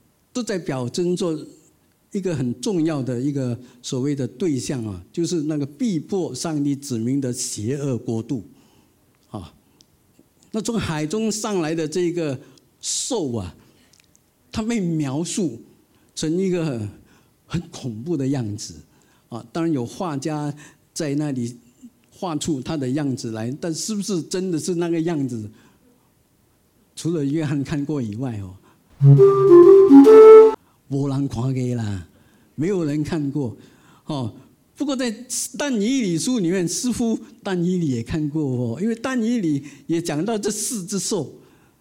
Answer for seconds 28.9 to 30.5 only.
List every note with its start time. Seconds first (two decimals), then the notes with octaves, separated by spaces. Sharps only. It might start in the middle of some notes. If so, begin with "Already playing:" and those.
29.01 C#3
29.18 G4
29.49 F4
29.64 G4
29.89 C#4
30.05 A4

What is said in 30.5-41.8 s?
波兰狂给啦，没有人看过哦。不过在但以理书里面，似乎但以理也看过哦，因为但以理也讲到这四只兽